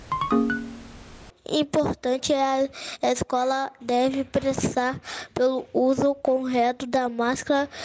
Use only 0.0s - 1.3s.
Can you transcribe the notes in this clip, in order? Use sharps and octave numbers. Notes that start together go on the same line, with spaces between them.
C6
C#6
A#3 C#4 G#4 D#6
F#6